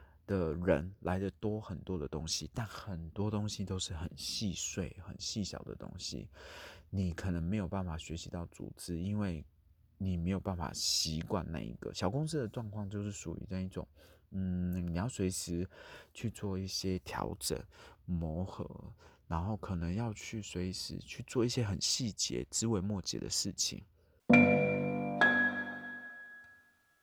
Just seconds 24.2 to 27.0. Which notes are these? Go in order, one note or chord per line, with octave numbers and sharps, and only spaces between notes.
G1 D7
G#6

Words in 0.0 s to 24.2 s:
的人来的多很多的东西，但很多东西都是很细碎、很细小的东西，你可能没有办法学习到组织，因为你没有办法习惯那一个。小公司的状况，就是属于那一种，嗯，你要随时去做一些调整、磨合，然后可能要去随时去做一些很细节、枝微末节的事情，